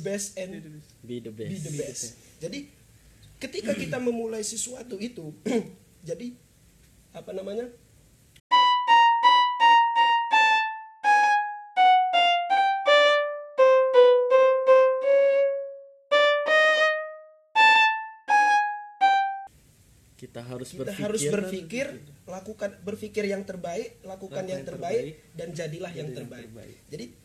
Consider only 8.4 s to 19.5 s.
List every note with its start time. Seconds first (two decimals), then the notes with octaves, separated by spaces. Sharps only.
8.52 B5
8.88 A#5
9.24 B5
9.60 A#5
9.96 A#5
10.32 A5
11.05 G#5
11.77 F#5
12.14 F5
12.50 G5
12.86 D5
13.58 C5
13.94 B4
14.31 C5
14.67 C5
15.03 C#5
16.12 D5
16.48 D#5
17.57 A5
18.29 G#5
19.01 G5